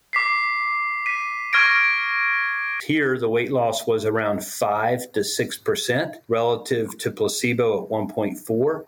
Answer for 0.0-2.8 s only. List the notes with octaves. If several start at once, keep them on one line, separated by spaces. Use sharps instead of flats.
D6 B6 C7
B6 D#7
C#6 F6 G#6 A#6 D7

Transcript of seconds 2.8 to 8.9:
Here, the weight loss was around 5 to 6% relative to placebo at 1.4.